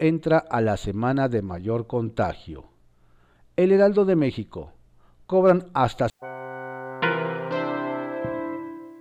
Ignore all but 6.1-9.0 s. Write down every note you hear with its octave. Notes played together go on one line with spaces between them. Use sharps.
C3 F#5
E3 F4 A#4 B4
D4 E4 C5 E5